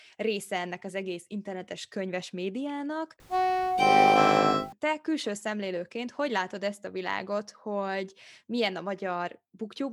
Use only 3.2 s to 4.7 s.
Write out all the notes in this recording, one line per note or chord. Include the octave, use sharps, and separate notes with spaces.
F#4 F#5
G#1 G3 C4 G5
D3 C4 E5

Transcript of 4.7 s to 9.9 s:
Te külső szemlélőként hogy látod ezt a világot, hogy milyen a magyar booktube?